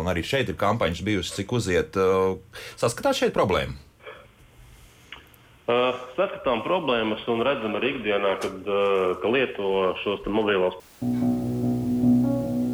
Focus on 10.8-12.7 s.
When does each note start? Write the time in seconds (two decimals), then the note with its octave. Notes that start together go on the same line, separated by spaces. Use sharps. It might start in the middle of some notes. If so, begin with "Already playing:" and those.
11.02 B1
11.22 B1
11.42 B2
11.63 B1
11.82 B2
12.03 B1
12.24 C#4
12.43 B1